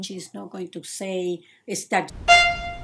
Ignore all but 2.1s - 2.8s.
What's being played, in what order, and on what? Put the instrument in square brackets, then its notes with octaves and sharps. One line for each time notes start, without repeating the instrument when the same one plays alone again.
[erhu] F5